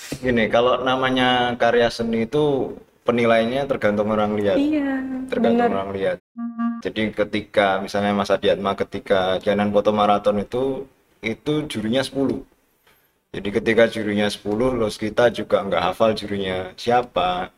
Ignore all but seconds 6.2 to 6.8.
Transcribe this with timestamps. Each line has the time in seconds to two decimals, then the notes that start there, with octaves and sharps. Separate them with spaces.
6.37 A#3
6.58 A#3